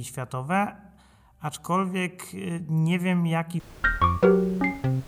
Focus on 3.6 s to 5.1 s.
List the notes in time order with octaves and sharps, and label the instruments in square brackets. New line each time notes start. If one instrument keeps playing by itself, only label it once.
[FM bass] D#1 [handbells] F6 G6 A#6
[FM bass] F2 [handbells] C#6 D6
[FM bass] F#3 [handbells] G4 A#4 B4
[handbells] C#4 C7
[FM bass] C3